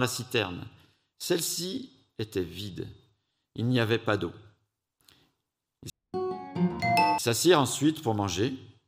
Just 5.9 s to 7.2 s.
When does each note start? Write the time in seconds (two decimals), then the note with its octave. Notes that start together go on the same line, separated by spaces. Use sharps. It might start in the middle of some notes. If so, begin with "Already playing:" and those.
6.14 F#4
6.31 C#4
6.55 F3 F#3
6.70 D#2
6.82 A#2 E3 F5
6.97 D#4 B4 C#5 A5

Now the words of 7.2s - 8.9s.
s'assirent ensuite pour manger.